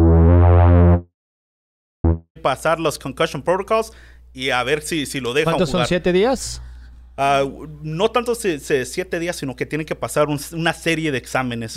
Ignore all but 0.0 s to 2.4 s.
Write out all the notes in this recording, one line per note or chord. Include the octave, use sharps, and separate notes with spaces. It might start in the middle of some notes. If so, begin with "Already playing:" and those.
Already playing: E2
F2
E2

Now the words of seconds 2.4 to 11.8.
pasar los concussion protocols y a ver si, si lo dejan ¿Cuántos son siete días? Ah, no tanto siete días, sino que tienen que pasar una serie de exámenes,